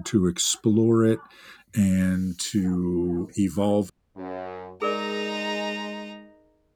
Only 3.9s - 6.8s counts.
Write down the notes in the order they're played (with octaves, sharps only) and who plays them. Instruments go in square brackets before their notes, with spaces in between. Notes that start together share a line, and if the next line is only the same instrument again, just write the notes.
[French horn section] F#2
[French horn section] G#3 [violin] D#4 A#5 [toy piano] G#4 A#4 D5